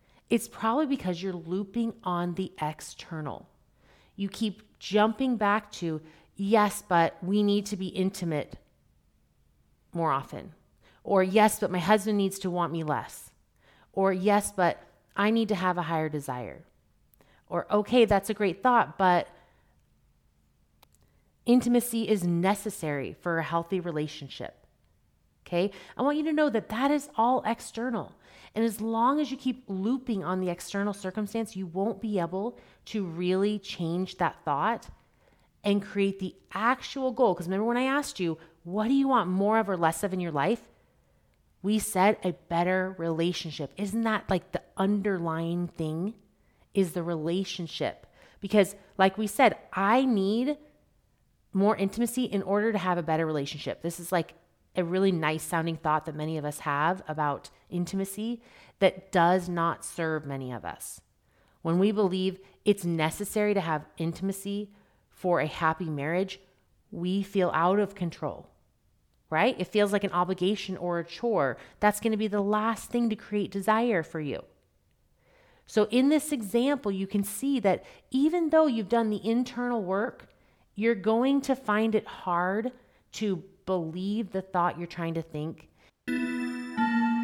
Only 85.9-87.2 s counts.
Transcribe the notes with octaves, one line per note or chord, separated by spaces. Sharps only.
B3 E4 A6
A#3 A5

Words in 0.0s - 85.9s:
it's probably because you're looping on the external. You keep jumping back to, yes, but we need to be intimate more often. Or, yes, but my husband needs to want me less. Or, yes, but I need to have a higher desire. Or, okay, that's a great thought, but intimacy is necessary for a healthy relationship. Okay. I want you to know that that is all external. And as long as you keep looping on the external circumstance, you won't be able to really change that thought and create the actual goal. Because remember when I asked you, what do you want more of or less of in your life? We said a better relationship. Isn't that like the underlying thing? Is the relationship. Because, like we said, I need more intimacy in order to have a better relationship. This is like a really nice sounding thought that many of us have about intimacy that does not serve many of us. When we believe it's necessary to have intimacy for a happy marriage, we feel out of control, right? It feels like an obligation or a chore. That's going to be the last thing to create desire for you. So, in this example, you can see that even though you've done the internal work you're going to find it hard to believe the thought you're trying to think